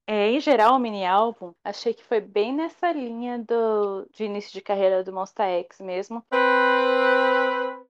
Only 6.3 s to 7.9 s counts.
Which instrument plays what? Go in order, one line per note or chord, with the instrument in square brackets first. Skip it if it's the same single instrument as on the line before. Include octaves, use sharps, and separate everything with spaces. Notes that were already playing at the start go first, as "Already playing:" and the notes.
[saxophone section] C4 B4